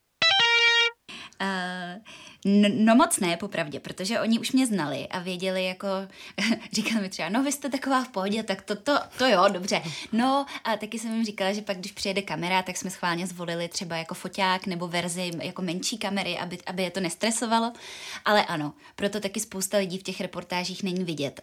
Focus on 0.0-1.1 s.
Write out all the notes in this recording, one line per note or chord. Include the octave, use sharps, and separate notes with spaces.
E5
G5
A#4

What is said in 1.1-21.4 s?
Uh, No, no moc ne, popravdě, protože oni už mě znali a věděli jako, říkali mi třeba, no vy jste taková v pohodě, tak to, to, to jo, dobře. No a taky jsem jim říkala, že pak, když přijede kamera, tak jsme schválně zvolili třeba jako foťák nebo verzi jako menší kamery, aby, aby je to nestresovalo. Ale ano, proto taky spousta lidí v těch reportážích není vidět.